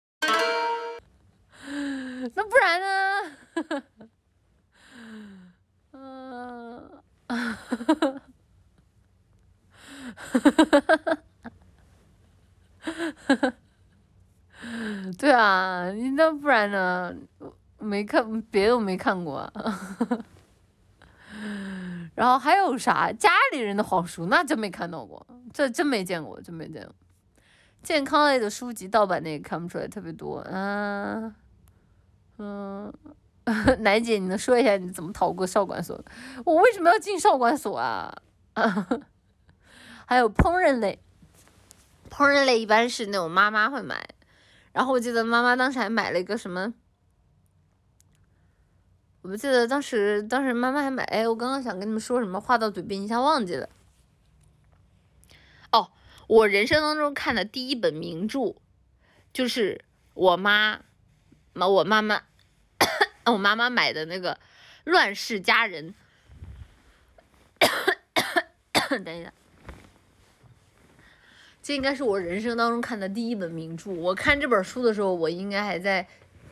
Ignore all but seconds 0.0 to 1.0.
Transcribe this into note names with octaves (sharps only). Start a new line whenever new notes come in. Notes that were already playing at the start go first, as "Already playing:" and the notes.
D#4
A3
E4
A#4